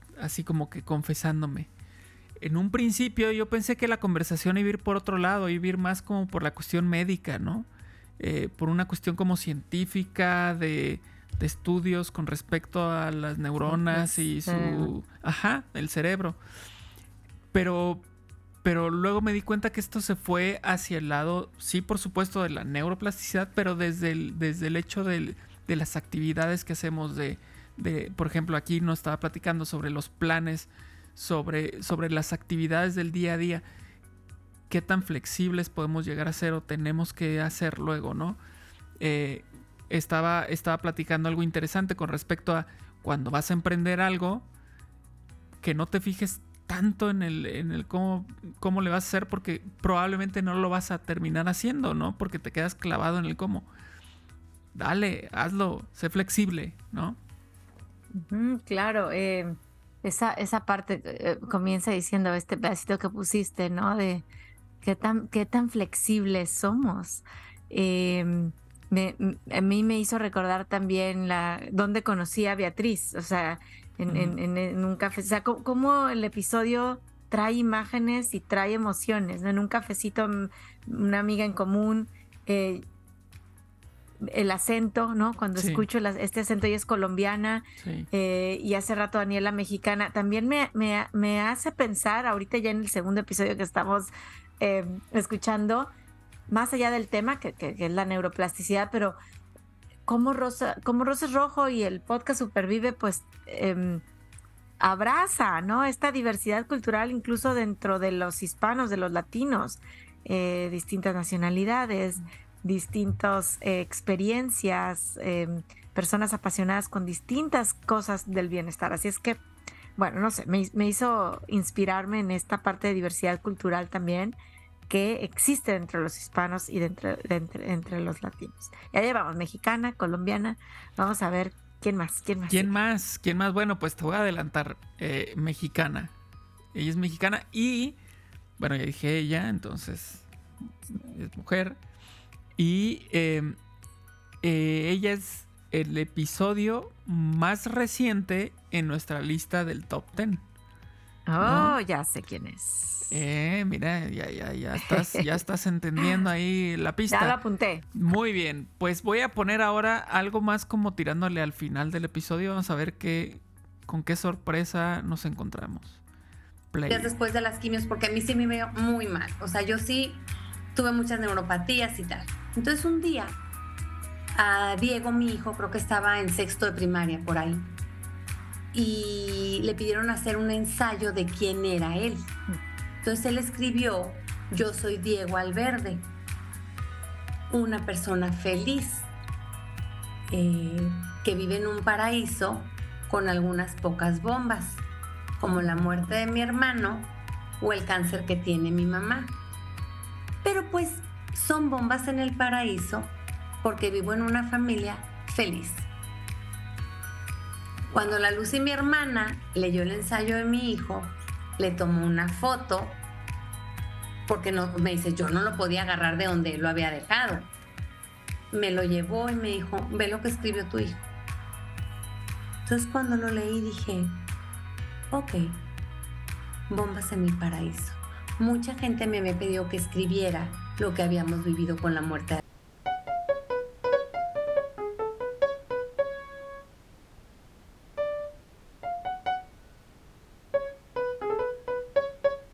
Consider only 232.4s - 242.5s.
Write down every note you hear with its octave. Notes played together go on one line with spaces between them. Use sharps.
F#5
F5
C#5
B4
B4
C#5
F5
D5
D5
C#5
G#4
A4
B4
C#5
B4
C#5
D5
F5
F#5
F#5
C#5
B4
G#4
A4
B4
B4
C#5
C#5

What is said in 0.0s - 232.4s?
así como que confesándome, en un principio yo pensé que la conversación iba a ir por otro lado, iba a ir más como por la cuestión médica, ¿no? Eh, por una cuestión como científica de, estudios con respecto a las neuronas y su... Ajá, el cerebro. Pero, pero luego me di cuenta que esto se fue hacia el lado, sí, por supuesto, de la neuroplasticidad, pero desde el, desde el hecho de las actividades que hacemos de, de, por ejemplo, aquí nos estaba platicando sobre los planes sobre, sobre las actividades del día a día, qué tan flexibles podemos llegar a ser o tenemos que hacer luego, ¿no? Eh, estaba, estaba platicando algo interesante con respecto a cuando vas a emprender algo, que no te fijes tanto en el, en el cómo, cómo le vas a hacer porque probablemente no lo vas a terminar haciendo, ¿no? Porque te quedas clavado en el cómo. Dale, hazlo, sé flexible, ¿no? claro, eh, esa, esa parte eh, comienza diciendo este pedacito que pusiste, ¿no? De qué tan, qué tan flexibles somos. Em, a mí me hizo recordar también la dónde conocí a Beatriz, o sea, en, un café. O sea, cómo, el episodio trae imágenes y trae emociones. En un cafecito, mm, una amiga en común, eh, el acento, ¿no? Cuando escucho este acento, ella es colombiana eh, y hace rato Daniela mexicana, también me, me, hace pensar, ahorita ya en el segundo episodio que estamos eh, escuchando, más allá del tema, que, que, es la neuroplasticidad, pero como Rosa, como Rosa es Rojo y el podcast Supervive, pues em, abraza, ¿no? Esta diversidad cultural incluso dentro de los hispanos, de los latinos, eh, distintas nacionalidades, distintas eh, experiencias, em, personas apasionadas con distintas cosas del bienestar. Así es que, bueno, no sé, me, hizo inspirarme en esta parte de diversidad cultural también que existe entre los hispanos y entre, entre, los latinos. Ya llevamos mexicana, colombiana, vamos a ver quién más, quién más. ¿Quién más? ¿Quién más? Bueno, pues te voy a adelantar, eh, mexicana. Ella es mexicana y, bueno, ya dije ella, entonces es mujer. Y em, eh, ella es el episodio más reciente en nuestra lista del top 10. Oh, ya sé quién es. Eh, mira, ya, ya, ya estás, ya estás entendiendo ahí la pista. Ya lo apunté. Muy bien, pues voy a poner ahora algo más como tirándole al final del episodio. Vamos a ver qué, con qué sorpresa nos encontramos. Play. Después de las quimios, porque a mí sí me veo muy mal. O sea, yo sí tuve muchas neuropatías y tal. Entonces un día, a Diego, mi hijo, creo que estaba en sexto de primaria por ahí, y le pidieron hacer un ensayo de quién era él. Entonces él escribió, yo soy Diego Alverde, una persona feliz eh, que vive en un paraíso con algunas pocas bombas, como la muerte de mi hermano o el cáncer que tiene mi mamá. Pero pues son bombas en el paraíso porque vivo en una familia feliz. Cuando la Luz y mi hermana leyó el ensayo de mi hijo, le tomó una foto porque no, me dice, yo no lo podía agarrar de donde él lo había dejado. Me lo llevó y me dijo, ve lo que escribió tu hijo. Entonces cuando lo leí dije, ok, bombas en mi paraíso. Mucha gente me había pedido que escribiera lo que habíamos vivido con la muerte de